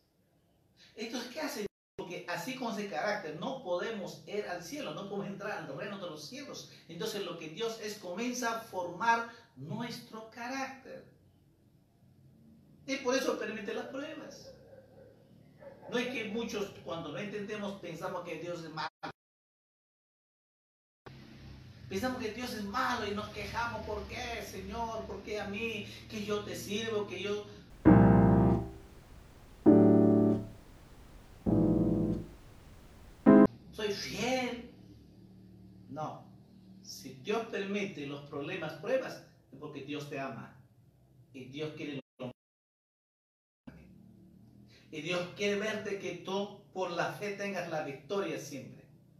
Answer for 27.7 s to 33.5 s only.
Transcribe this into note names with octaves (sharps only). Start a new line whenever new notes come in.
C2 A#2 F3
A2 F#3 A3 D4 G4
A#1 G#2 E3
D#3 G#3 C4 E4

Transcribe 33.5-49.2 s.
soy fiel. No. Si Dios permite los problemas, pruebas, es porque Dios te ama. Y Dios quiere lo Y Dios quiere verte que tú por la fe tengas la victoria siempre.